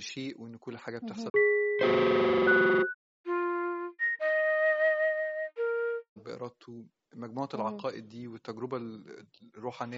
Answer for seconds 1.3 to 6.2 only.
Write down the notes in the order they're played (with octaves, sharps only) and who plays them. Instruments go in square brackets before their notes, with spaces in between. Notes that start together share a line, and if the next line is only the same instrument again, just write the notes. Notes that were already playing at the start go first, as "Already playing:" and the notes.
[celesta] G#4 B6
[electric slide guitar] F#4 G4 C5
[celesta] F#6
[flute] F4
A#6
D#5
A#4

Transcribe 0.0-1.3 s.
شيء وإن كل حاجة بتحصل